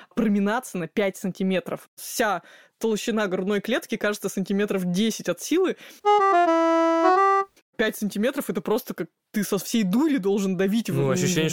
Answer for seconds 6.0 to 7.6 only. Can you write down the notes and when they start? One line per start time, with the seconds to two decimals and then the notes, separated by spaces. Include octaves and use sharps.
6.05 G#4
6.19 G4
6.32 F4
6.46 E4
7.04 F#4
7.16 G4